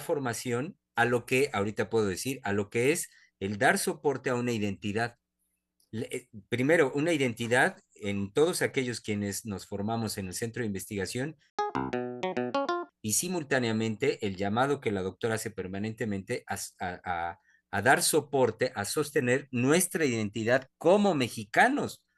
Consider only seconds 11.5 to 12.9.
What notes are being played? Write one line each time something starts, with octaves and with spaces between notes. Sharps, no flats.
G#4
C2
B2
F#3
B2
C#4
F4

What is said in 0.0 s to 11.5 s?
formación a lo que, ahorita puedo decir, a lo que es el dar soporte a una identidad. Primero, una identidad en todos aquellos quienes nos formamos en el centro de investigación